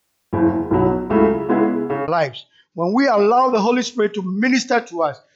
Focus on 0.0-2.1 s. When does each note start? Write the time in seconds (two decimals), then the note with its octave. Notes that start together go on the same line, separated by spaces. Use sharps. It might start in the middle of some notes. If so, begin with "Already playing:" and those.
0.33 F#1 E2 C#3
0.71 B1 B2 F#3
1.10 C#2 C#3 F#3 A3 E4
1.49 C#3 G#3 B3 E4 G#4
1.90 C#3